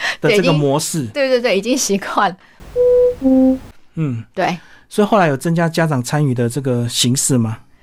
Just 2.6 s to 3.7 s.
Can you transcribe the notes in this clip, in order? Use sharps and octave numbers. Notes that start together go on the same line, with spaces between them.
B4
C4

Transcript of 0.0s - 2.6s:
的这个模式，对对对，已经习惯。